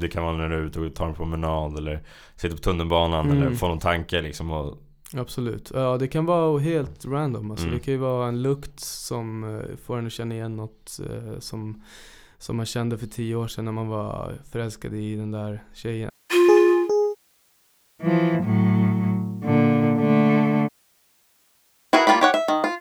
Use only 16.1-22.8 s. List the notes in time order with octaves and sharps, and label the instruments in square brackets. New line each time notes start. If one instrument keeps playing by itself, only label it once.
[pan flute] F4
[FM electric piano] G#4
G#4
[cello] E3 F3
A2 F#3
A#2 D3
D3 A3
[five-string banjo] E4 F#4 G#4 A#4 B4
G3 A#3 F4 G4 B5
G4 C#5 F#5
E5
D#3
F4